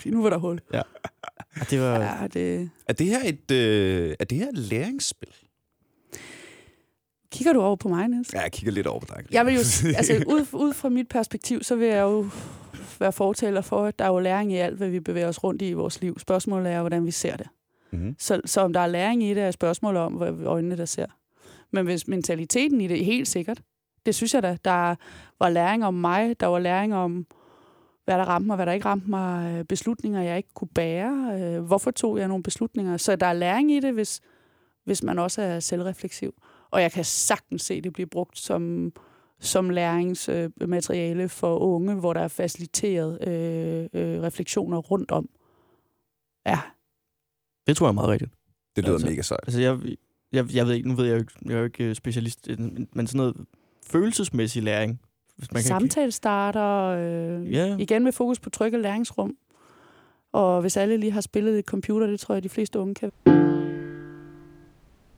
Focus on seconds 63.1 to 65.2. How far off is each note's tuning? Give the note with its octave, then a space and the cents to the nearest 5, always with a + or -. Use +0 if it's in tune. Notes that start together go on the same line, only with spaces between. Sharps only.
D3 +15 F3 -25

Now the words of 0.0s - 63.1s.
fordi nu var der hul. Og det var... Ja, det... Er det her et, øh, er det her et læringsspil? Kigger du over på mig, Niels? Ja, jeg kigger lidt over på dig. Jeg vil jo, altså ud, ud fra mit perspektiv, så vil jeg jo være fortaler for, at der er jo læring i alt, hvad vi bevæger os rundt i i vores liv. Spørgsmålet er, hvordan vi ser det. mm-hmm. Så, så om der er læring i det, er spørgsmålet om, hvad øjnene der ser. Men hvis mentaliteten i det er helt sikkert, det synes jeg da. Der var læring om mig, der var læring om, hvad der ramte mig, hvad der ikke ramte mig, øh, beslutninger, jeg ikke kunne bære. øh, Hvorfor tog jeg nogle beslutninger? Så der er læring i det, hvis, hvis man også er selvrefleksiv. Og jeg kan sagtens se det blive brugt som, som læringsmateriale for unge, hvor der er faciliteret øh, øh, refleksioner rundt om. Ja, Det tror jeg er meget rigtigt. Det lyder Altså, mega sejt. Altså, jeg, jeg, jeg ved ikke, nu ved jeg jo ikke, jeg er jo ikke øh, specialist, øh, men- sådan noget følelsesmæssig læring. Hvis man kan Samtale starter øh, Ja. igen med fokus på trygge læringsrum. Og hvis alle lige har spillet et computer, det tror jeg, de fleste unge kan